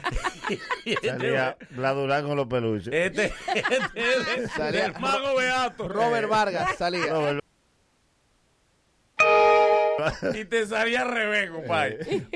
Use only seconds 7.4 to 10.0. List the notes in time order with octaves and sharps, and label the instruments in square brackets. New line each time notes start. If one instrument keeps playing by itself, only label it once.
[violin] G#4 A#4 [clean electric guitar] D#5